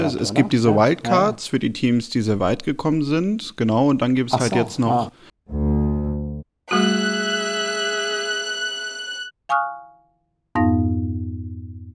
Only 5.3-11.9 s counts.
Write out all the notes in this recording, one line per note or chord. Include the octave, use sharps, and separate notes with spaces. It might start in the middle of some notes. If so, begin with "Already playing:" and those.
D2
G3 A3 F#4 G#4 E5 F#6
F5 G#5 C#6 D#6 F6 F#6
F2 G#2 B3 D#4 F5 A#6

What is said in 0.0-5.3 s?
Es, es gibt diese Wildcards ja. für die Teams, die sehr weit gekommen sind. Genau. Und dann gibt es halt so, jetzt noch ah.